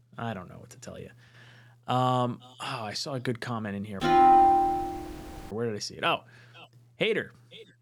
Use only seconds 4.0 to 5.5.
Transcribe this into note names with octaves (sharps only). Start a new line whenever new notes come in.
C4 D#4 F4 B4